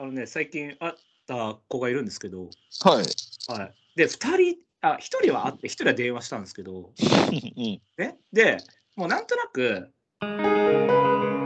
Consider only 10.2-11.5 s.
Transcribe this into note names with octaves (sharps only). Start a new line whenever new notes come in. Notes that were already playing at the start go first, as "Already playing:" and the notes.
G#3
D#4
G#4
G#3
C#3 A#4
C#3 B4
G#3
C#3